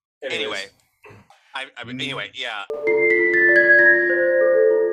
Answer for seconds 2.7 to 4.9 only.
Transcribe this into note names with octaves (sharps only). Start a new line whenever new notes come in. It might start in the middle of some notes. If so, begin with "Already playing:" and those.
Already playing: A4 D5
F4 C7
B6
F4
A6
D5
G#6
F4 A#6
C5
A4
F4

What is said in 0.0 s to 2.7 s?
Anyways, Anyway, I, I mean, anyway, yeah.